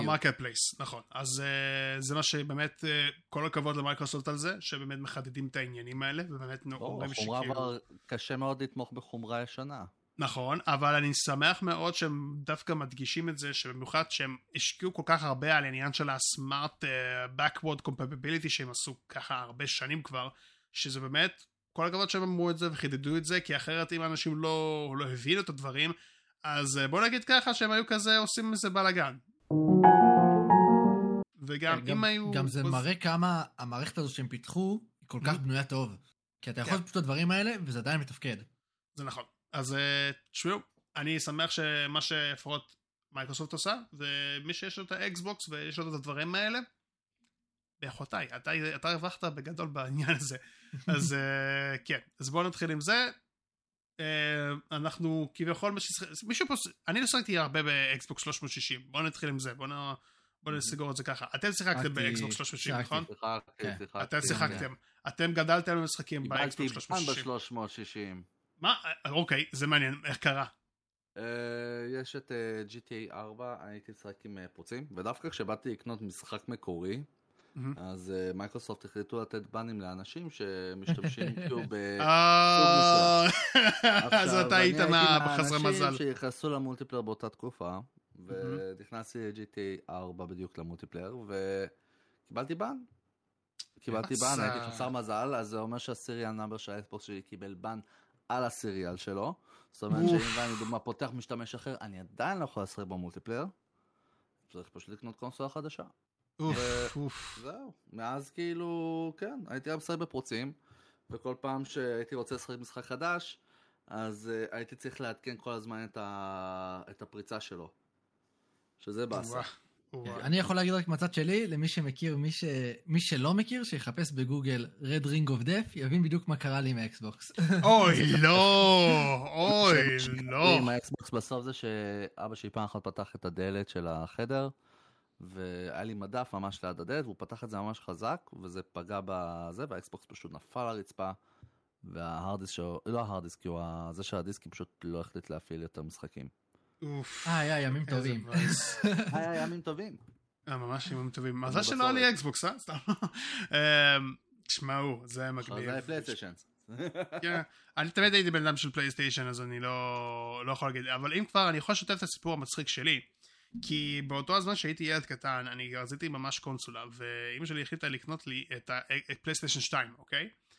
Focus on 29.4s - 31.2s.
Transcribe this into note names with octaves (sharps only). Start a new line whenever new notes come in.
D#3
F#3
F3 F#5 G#5
A#3
F3
A3
F#3 G#5 A#5
A#3
G3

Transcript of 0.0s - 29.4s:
ב market place, נכון. אז אה, זה מה שבאמת, uh, כל הכבוד למייקרוסופט על זה, שבאמת מחדדים את העניינים האלה, ובאמת אומרים חומרה שכאילו... כבר, קשה מאוד לתמוך בחומרה ישנה. נכון, אבל אני שמח מאוד שהם דווקא מדגישים את זה, שבמיוחד שהם השקיעו כל כך הרבה על העניין של ה smart backward compatibility שהם עשו ככה הרבה שנים כבר, שזה באמת, כל הכבוד שהם אמרו את זה וחידדו את זה, כי אחרת אם אנשים לא, לא הבינו את הדברים, אז אה, בוא נגיד ככה שהם היו כזה עושים מזה בלאגן.